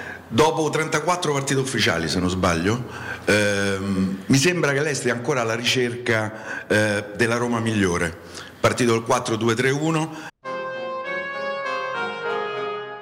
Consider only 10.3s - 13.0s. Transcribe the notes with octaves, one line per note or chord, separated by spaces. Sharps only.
C3 F3 G#3 C5
A#2 F#3
F#2 F3 G#3 C#5
C3 F3 G#3 C#5
C3 F3 G#3 C5
G#2 D#3 F#3 A#4
C3 F3 G#3 G#4
C3 F3 G#3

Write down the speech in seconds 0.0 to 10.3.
dopo 34 partite ufficiali se non sbaglio, ehm, mi sembra che lei stia ancora alla ricerca eh, della Roma migliore. Partito dal 4-2-3-1,